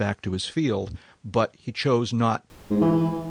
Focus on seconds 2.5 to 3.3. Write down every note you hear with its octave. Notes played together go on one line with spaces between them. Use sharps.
G#2
E3
E3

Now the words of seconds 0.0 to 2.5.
back to his field but he chose not